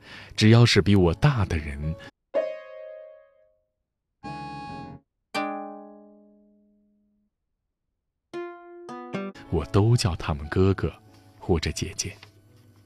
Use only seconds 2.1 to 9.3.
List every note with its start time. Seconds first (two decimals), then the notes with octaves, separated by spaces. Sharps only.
2.34 C5 C#5 D#5
4.24 C#2 D3 E3 C#4
4.67 F1 D#2 C#3
5.34 G#3 D4 G5
8.33 F4
8.89 B3
9.14 G3